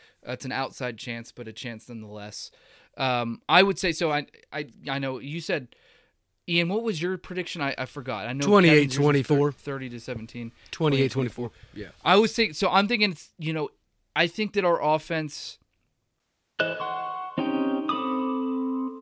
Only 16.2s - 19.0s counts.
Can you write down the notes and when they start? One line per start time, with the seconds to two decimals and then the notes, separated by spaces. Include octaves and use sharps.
16.60 E3 A4 C5 D#5 F#6
16.80 F#5 C6 C#6
17.38 C4 C#4 D#4 G4 G5
17.89 C4 A4 B5 D6 D#6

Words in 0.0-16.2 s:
Uh, it's an outside chance, but a chance nonetheless. Um, I would say so. I I I know you said. Ian, what was your prediction? I, I forgot. I know 28, Kevin's yours is 24. 30 to 17. 28 24. Yeah. I was think so. I'm thinking, it's, you know, I think that our offense